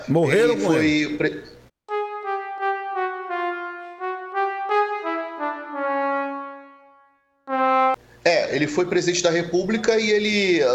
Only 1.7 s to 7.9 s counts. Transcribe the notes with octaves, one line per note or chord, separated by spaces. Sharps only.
G#4
G4
G4
F#4
F4
F#4
G4
G#4
E4
D4
C#4
C4